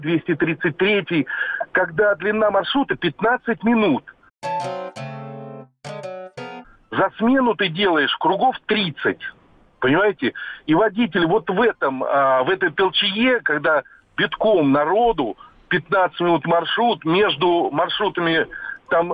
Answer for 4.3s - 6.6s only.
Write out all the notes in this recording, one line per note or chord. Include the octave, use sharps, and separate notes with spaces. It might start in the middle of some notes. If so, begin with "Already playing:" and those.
E3 C#4 A5
F#3 C4 D#4 F4
C#3 A3 C4
D3 F#3 G#3
F#3
F3 B3 G#4 A#4